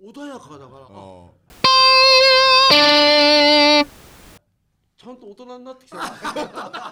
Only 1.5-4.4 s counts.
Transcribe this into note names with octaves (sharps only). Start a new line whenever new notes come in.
C5
D4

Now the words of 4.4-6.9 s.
ちゃんと大人になってきた